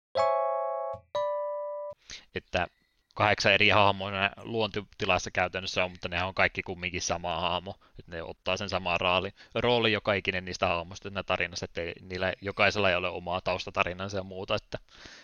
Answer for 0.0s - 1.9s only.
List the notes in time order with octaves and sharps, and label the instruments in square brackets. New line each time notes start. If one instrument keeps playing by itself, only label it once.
[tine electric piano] C5 C#5 E5 G#5 C#6
D5 B5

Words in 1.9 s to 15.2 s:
Että kahdeksan eri hahmoa luontitilassa käytännössä on, mutta ne on kaikki kumminkin sama hahmo. Että ne ottaa sen saman raali, rooli joka ikinen niistä hahmoista siinä tarinassa, että niillä jokaisella ei ole omaa taustatarinansa ja muuta, että